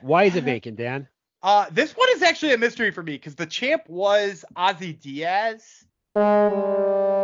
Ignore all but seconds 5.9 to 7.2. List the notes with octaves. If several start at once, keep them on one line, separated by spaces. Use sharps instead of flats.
G#3
G3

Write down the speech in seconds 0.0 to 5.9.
Why is it vacant, Dan? Uh, this one is actually a mystery for me because the champ was Ozzy Diaz.